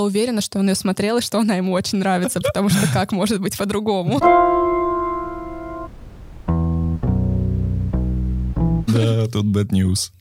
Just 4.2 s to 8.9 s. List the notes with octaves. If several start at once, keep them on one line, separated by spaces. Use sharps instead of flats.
E4 F4 C5 F5
E2
B1 F#2
B1
A#1 E3